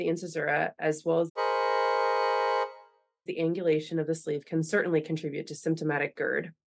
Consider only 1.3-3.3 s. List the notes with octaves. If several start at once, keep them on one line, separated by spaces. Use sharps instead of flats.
G#4 A#4 C5 D#5 B5 C#6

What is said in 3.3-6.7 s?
the angulation of the sleeve, can certainly contribute to symptomatic GERD.